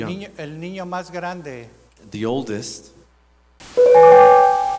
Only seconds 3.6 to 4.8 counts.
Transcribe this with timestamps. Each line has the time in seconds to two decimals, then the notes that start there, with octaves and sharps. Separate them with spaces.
3.77 B4
3.86 C#5
3.95 G#5
4.03 D6
4.12 G5